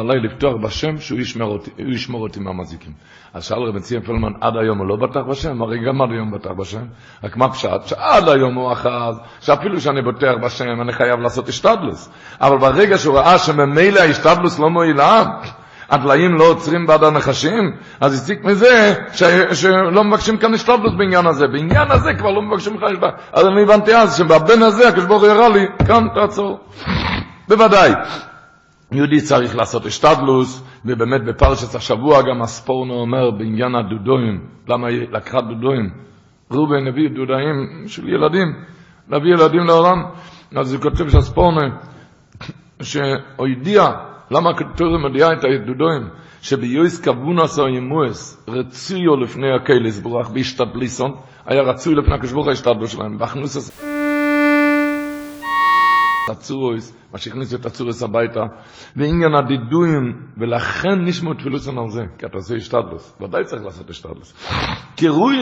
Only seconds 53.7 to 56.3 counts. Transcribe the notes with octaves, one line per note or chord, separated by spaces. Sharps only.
D4
A#5 C#6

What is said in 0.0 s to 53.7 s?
עליי לפתוח בשם שהוא ישמור אותי, ישמור אותי מהמזיקים. אז שאל רבי ציון פלמן, עד היום הוא לא בטח בשם? הרי גם עד היום בטח בשם. רק מה פשט? שעד היום הוא אחז, שאפילו שאני בוטח בשם, אני חייב לעשות השתדלוס. אבל ברגע שהוא ראה שממילא ההשתדלוס לא מועילה, הדליים לא עוצרים בעד הנחשים, אז הסיק מזה ש, שלא מבקשים כאן השתדלות בעניין הזה. בעניין הזה כבר לא מבקשים לך השתדלות. אז אני הבנתי אז שבבן הזה הקדוש ברוך הוא יראה לי, כאן תעצור. בוודאי. יהודי צריך לעשות השתדלוס, ובאמת בפרשת השבוע גם הספורנו אומר בעניין הדודוים, למה היא לקחה דודוים? ראובן הביא דודאים של ילדים, להביא ילדים לעולם, אז הוא כותב שהספורנו, שהוא הודיע למה הכתורים מודיעה את הידודוים? שביועס קבונס או ימואס רצויו לפני הקהילס ברוח בהשתדליסון, היה רצוי לפני הקשבוך ההשתדלו שלהם, בהכנוסס